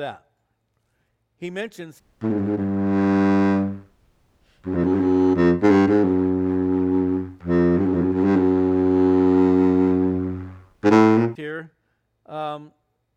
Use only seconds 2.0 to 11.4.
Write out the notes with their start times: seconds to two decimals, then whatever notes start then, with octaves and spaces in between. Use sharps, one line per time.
2.23 A2
2.31 G#2
2.39 G2
2.47 G#2
2.58 G2
4.66 F#2
4.75 F2
4.84 F#2
4.95 G2
5.00 F#2
5.36 F2
5.63 G#2
5.70 G2
5.87 G#2
6.04 F#2
7.43 F2
7.78 G2
7.86 F#2
7.94 F2
8.02 F#2
8.13 F#2
8.24 G2
8.36 F#2
10.84 G#2
10.91 A2
11.18 A#2